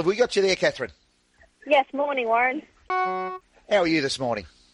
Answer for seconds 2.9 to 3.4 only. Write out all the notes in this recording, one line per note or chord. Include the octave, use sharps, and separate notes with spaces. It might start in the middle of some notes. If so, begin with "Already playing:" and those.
Already playing: F#4 F#5
F#3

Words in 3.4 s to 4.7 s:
How are you this morning?